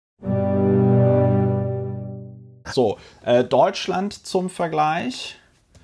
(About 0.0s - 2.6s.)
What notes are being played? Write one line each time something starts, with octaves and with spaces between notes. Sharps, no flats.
G2 B2 G3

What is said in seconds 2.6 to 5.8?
So, äh, Deutschland zum Vergleich,